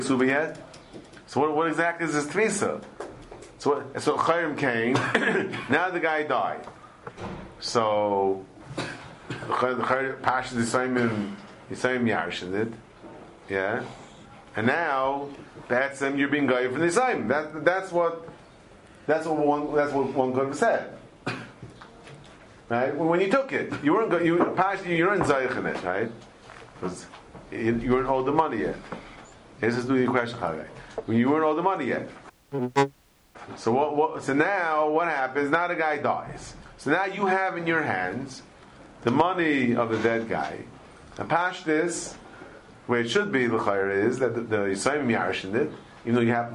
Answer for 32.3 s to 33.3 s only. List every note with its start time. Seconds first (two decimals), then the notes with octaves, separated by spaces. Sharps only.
32.53 C#3
32.59 B2
32.77 C#3